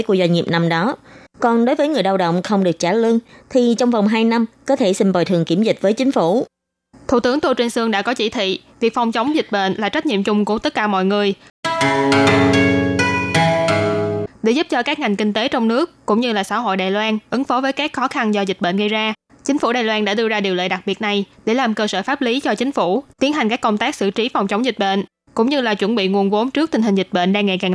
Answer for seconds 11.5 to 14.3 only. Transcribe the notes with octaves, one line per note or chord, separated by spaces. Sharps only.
E4
C#3
A2
F#2
C#5
B4
E3
G#2